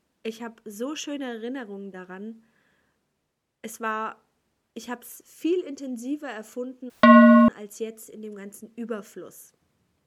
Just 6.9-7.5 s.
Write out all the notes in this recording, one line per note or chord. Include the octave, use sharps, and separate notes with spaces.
A#3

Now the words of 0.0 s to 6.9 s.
ich habe so schöne Erinnerungen daran. Es war, ich habe es viel intensiver erfunden